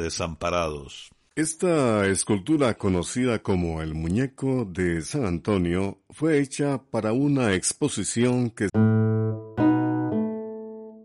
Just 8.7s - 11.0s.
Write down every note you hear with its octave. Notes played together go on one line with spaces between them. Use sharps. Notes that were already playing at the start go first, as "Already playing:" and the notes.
A2
B2 D#4
A3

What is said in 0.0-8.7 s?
Desamparados. Esta escultura conocida como el muñeco de San Antonio fue hecha para una exposición que